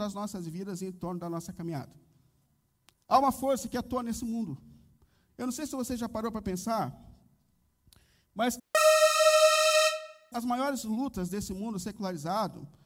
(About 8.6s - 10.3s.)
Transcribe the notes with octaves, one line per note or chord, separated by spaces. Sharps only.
D#5 E6